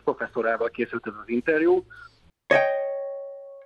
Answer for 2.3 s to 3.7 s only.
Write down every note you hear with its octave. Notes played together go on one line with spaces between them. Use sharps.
C#5 D#5 E5 G5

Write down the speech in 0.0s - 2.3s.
professzorával készült ez az interjú,